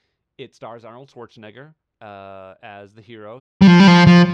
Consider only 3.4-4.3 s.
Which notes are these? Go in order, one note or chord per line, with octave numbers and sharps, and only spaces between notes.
G3
F3
G3
F3
F3